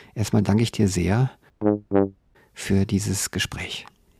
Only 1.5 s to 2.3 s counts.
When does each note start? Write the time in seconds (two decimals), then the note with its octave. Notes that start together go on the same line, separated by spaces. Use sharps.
1.63 G#2
1.92 G2